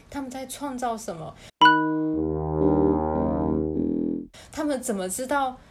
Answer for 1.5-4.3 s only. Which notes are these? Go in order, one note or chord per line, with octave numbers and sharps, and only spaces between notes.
D#3 B5 F#6
D#2
G2
F#1
E1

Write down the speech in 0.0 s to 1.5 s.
他们在创造什么？